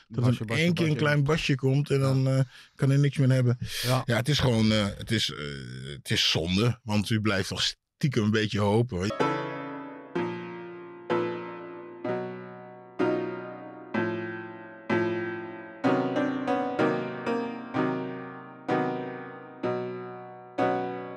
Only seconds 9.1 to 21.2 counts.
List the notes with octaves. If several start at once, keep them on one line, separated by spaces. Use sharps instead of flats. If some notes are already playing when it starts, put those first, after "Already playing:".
Already playing: C#5 D#5 E5
C#3 E3 A4 B4
A#2 F3
A#2 F3 A4 B4
B2 F#3
B2 F#3 D#4 F4
A2 F3
A2 F3
C3 D#3 F#3 B3 C#4
C4 D4
B3 C#4
C3 D#3 F#3 A#3 C4
A#3 C4
C3 D#3 F#3
C3 D#3 F#3 B3
B2 F#3
B2 F#3 B3 C#4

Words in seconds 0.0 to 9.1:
Dat Basje, er één keer een klein basje komt en dan eh, kan hij niks meer hebben. Ja. Ja, het is gewoon, het, is, het is zonde. Want u blijft toch stiekem een beetje hopen.